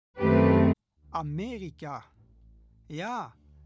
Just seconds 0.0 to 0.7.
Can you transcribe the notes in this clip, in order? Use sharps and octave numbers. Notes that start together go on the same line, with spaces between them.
F#2 D#3 A3 C4 G4 B4